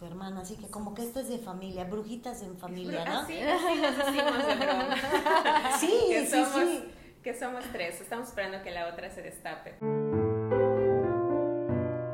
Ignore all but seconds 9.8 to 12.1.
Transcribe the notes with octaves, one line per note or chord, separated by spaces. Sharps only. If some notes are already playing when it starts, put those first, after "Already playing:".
Already playing: D3 A3
A2
C4 G4 B4
G4
B2
F4
D4
B2